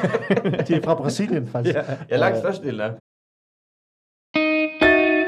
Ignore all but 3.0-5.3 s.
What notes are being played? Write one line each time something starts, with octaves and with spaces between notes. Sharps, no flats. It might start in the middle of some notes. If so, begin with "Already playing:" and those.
D#4
D#4 F#4 E5 A6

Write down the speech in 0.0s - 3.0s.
De er fra Brasilien, faktisk. Ja, jeg langt størstedelen af.